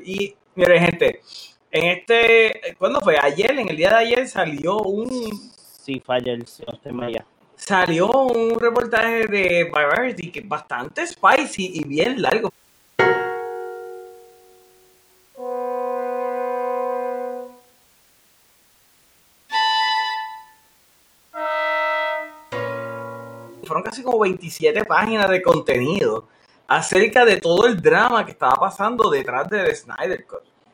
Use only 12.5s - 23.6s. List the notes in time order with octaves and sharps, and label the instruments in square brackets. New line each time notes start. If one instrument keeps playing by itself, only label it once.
[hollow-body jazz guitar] F#4 G#4 A#4
[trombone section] B3 C5
[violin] A5 B5
[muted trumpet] D#4 [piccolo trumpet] E5
[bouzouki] A#2 C#4 B4 C#5